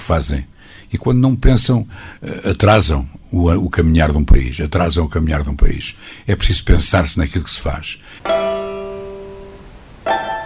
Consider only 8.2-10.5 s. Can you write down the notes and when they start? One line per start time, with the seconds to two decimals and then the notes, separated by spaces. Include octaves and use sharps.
8.25 G3 E5
10.06 E5 G5 A5